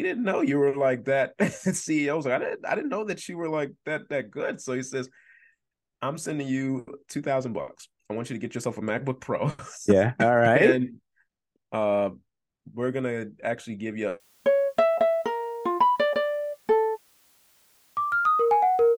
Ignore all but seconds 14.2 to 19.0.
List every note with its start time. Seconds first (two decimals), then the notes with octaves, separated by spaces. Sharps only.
14.46 C#5
14.78 E5
15.01 E5
15.25 A#4
15.65 F4
15.80 B5
16.00 D5
16.16 D5
16.69 A4
17.97 D6
18.12 F6
18.25 D#6
18.39 A#4
18.51 G#5
18.62 F#5
18.79 A#4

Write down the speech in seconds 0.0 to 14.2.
didn't know you were like that. CEO like, I didn't, I didn't know that you were like that, that good. So he says, I'm sending you two thousand bucks. I want you to get yourself a MacBook Pro. Yeah. All right. and uh, we're gonna actually give you